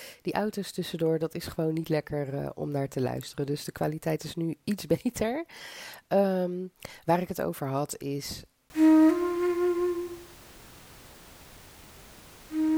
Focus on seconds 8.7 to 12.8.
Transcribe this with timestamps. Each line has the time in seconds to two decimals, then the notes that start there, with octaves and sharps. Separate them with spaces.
8.76 D#4
9.10 F4
12.51 D#4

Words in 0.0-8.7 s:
die auto's tussendoor, dat is gewoon niet lekker uh, om naar te luisteren. Dus de kwaliteit is nu iets beter. Um, waar ik het over had is,